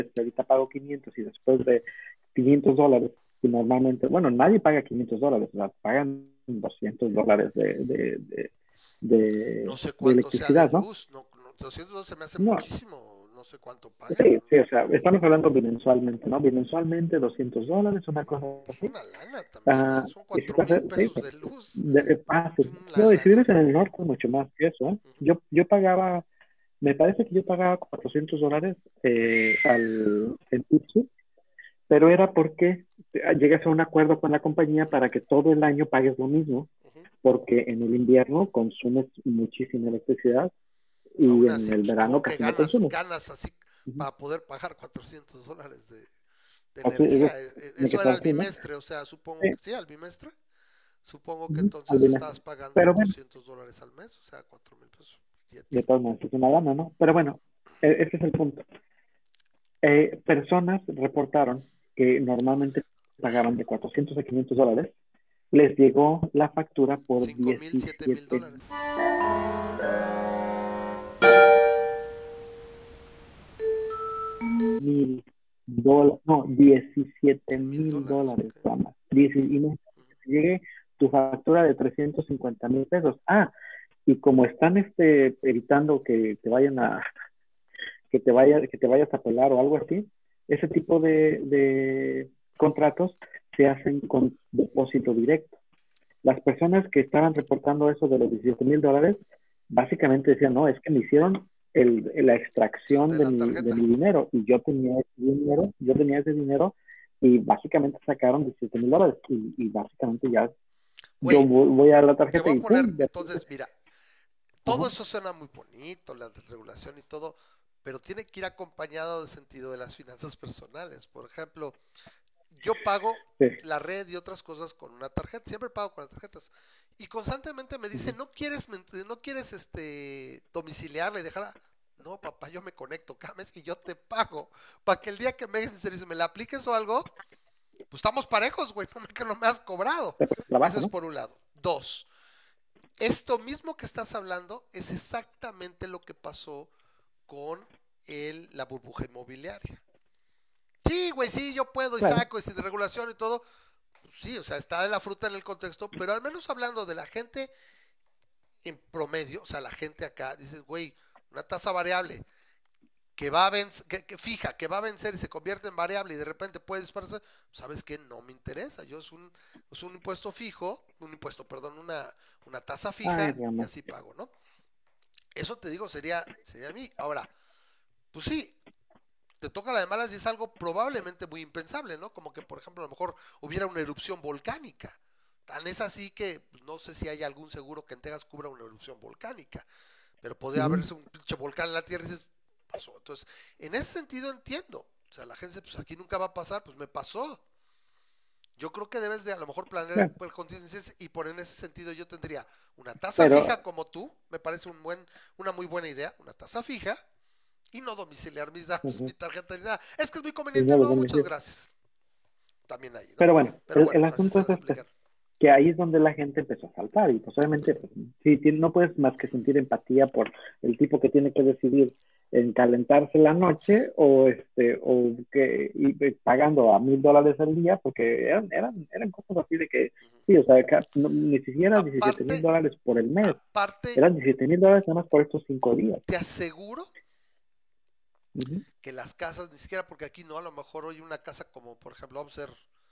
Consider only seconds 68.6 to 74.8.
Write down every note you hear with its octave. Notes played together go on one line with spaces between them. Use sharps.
D4 D5 B5
F4 E5 F5
F2 G#3 A3 B5
G#2 F#3 G#3 C5 D5
A#4 D5 G5
A4
E6
A#3
A4